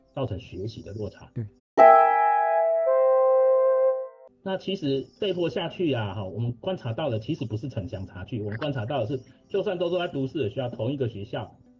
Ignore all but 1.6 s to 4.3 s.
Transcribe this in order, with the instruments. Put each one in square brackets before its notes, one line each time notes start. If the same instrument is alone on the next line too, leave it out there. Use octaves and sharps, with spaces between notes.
[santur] A#4 E5 G5 [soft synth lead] G#5
[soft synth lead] C5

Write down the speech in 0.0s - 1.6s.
造成学习的落差。对。